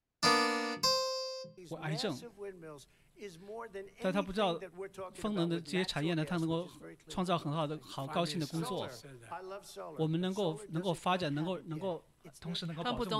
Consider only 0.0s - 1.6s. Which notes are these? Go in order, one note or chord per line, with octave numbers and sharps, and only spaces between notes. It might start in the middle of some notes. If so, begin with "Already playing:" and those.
A#3 B3 D4
C5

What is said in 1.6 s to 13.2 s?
癌症，但他不知道风能的这些产业呢，它能够创造很好的好高兴的工作。我们能够能够发展，能够能够同时能够保护